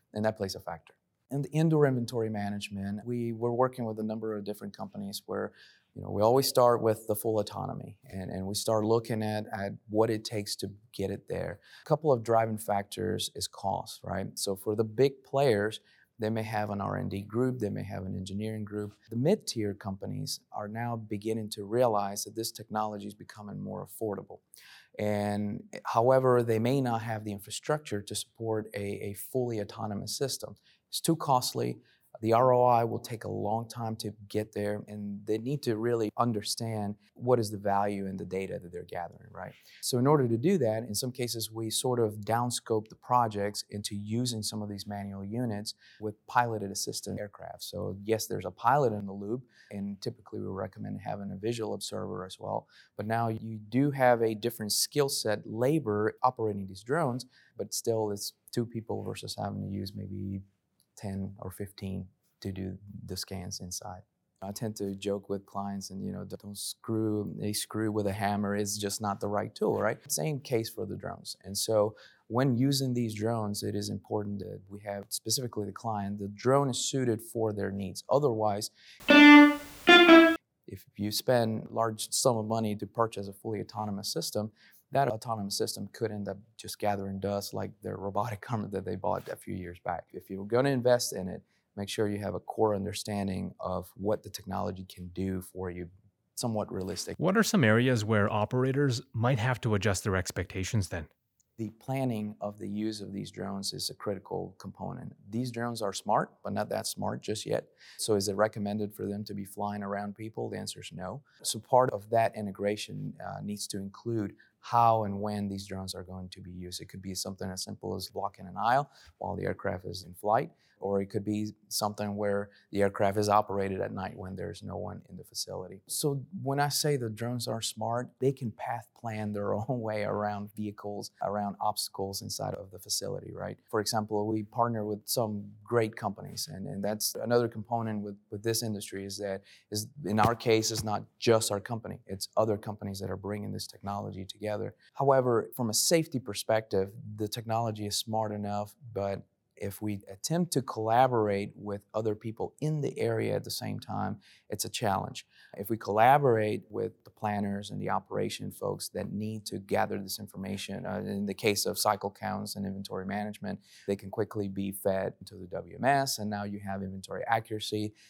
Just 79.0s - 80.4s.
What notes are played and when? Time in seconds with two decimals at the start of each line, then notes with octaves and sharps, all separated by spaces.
79.10 D4
79.89 F4
80.09 E4